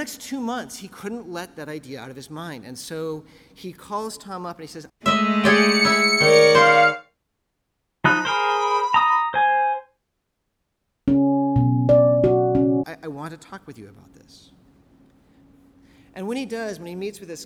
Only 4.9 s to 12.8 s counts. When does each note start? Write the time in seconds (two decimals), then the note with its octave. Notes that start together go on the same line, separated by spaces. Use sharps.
5.06 G#3 A3 D#5 E5
5.44 G#4 D5 G5 C#7
5.85 E4
6.21 D#3 A#4 C#5 D5
6.55 C5 F5
8.04 F3 D#4 B5 F#6
8.25 G#4 A#4 C5
8.94 A#5 D#6
9.34 C5 G#5
11.08 C#4
11.56 B2
11.89 D5
12.24 F#4
12.55 C#4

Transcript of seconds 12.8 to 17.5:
I, I want to talk with you about this. And when he does, when he meets with this